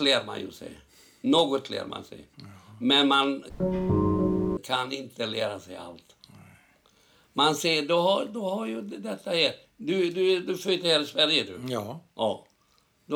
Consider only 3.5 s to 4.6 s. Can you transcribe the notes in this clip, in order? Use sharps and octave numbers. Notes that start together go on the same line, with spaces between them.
F#3
G#2
F#3